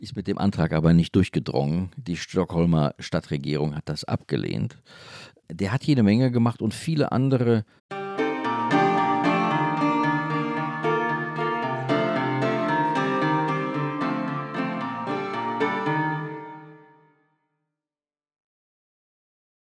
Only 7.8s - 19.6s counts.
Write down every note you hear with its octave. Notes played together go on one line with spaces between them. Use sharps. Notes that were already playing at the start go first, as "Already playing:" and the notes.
G3
C4 D#4 A4
A#2
F3 A3 D4 G4
A#2
F3 A3 D4 G4
D#3
A#3 D4
D#3
A#3 D4
D#3
A#3 F4 A4
D#3
A#3 F4 A4
C3
F3 A3 D4
C3
F3 A3 D4
D#3
G3 C4
D#3
G3 C4
D3
F3 A3 C4
D3
F3 A3 C4
A#2
G3 D4 A4
A#2
G3 D4 A4
D#3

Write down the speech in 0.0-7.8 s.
Ist mit dem Antrag aber nicht durchgedrungen. Die Stockholmer Stadtregierung hat das abgelehnt. Der hat jede Menge gemacht und viele andere